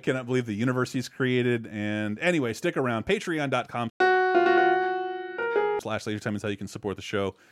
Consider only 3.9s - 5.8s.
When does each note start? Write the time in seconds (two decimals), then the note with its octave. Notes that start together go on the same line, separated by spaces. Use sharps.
4.00 F#4
4.35 F4
4.46 F#4
4.57 F#4
5.38 A#4
5.56 G#4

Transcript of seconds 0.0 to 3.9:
cannot believe the universe he's created. And anyway, stick around. Patreon.com